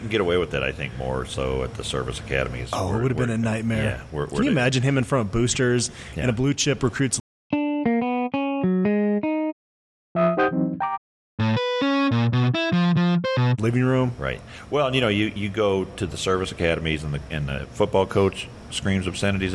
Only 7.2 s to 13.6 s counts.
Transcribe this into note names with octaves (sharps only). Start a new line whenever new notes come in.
D4
A#3
B3
C#4
F#3
G#3
D#4
F3 E5 D#6
D#4 G4 C5 F#5 D#6 G6
E3 F#3 C4 D#4
G5 A#5 D6
A2
B4
C#4
A#2
B2
E4
F3
F3
C5
B2